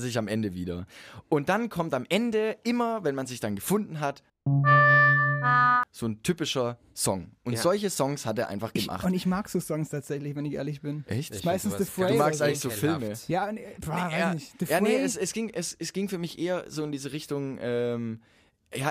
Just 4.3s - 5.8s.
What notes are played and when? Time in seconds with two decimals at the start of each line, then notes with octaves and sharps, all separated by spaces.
4.46 C#3
4.66 D5
5.43 B3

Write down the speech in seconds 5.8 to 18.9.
so ein typischer Song. Und Ja. solche Songs hat er einfach Ich, gemacht. und ich mag so Songs tatsächlich, wenn ich ehrlich bin. Echt? Ich meistens The Fray. du magst eigentlich so Filme. Ja, und, äh, boah, ja, weiß nicht. The ja, nee, es, es, ging, es, es ging für mich eher so in diese Richtung, ähm, ja,